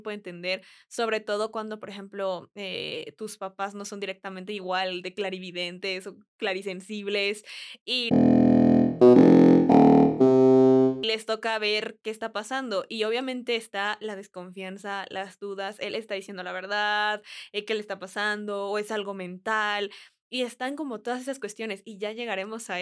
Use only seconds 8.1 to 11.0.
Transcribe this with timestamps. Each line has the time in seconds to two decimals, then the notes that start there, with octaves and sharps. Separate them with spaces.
8.11 E1
9.01 B2
9.15 F1
9.69 D#1
10.20 C3